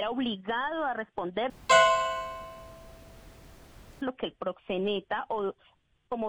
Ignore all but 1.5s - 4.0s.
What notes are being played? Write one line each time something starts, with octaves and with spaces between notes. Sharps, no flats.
C5 E5 F#5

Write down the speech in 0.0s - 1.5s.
era obligado a responder